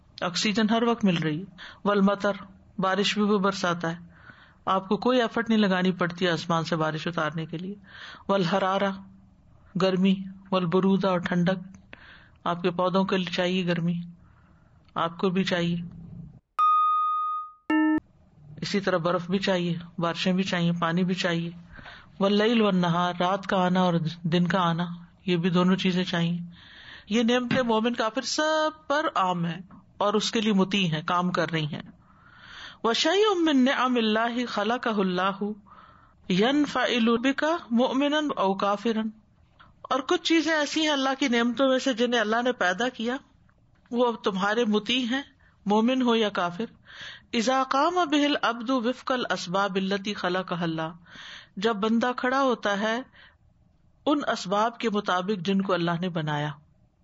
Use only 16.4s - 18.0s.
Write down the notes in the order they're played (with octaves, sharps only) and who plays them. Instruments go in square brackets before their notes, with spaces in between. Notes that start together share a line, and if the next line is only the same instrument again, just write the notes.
[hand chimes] D#6
D#4